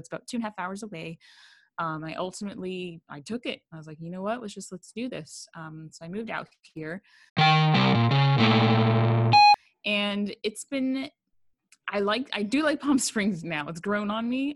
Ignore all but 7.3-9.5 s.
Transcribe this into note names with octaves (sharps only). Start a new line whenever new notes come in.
D#3 G5
C3 G3
A#2
C#3
A#2 A3
G#5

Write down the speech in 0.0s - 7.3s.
It's about two and a half hours away. Um, I ultimately I took it. I was like, you know what? Let's just let's do this. Um, so I moved out here,